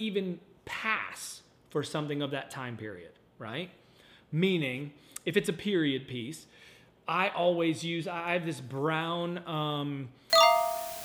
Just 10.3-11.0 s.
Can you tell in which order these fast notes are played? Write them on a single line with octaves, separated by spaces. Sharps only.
E5 D#6 D6 A#5 F5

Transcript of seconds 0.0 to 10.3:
even pass for something of that time period, right? Meaning, if it's a period piece, I always use, I have this brown um,